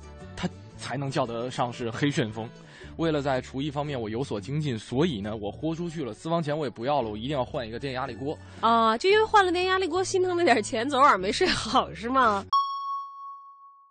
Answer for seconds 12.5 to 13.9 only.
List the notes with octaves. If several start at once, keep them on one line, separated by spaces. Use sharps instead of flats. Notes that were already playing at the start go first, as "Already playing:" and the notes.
C#6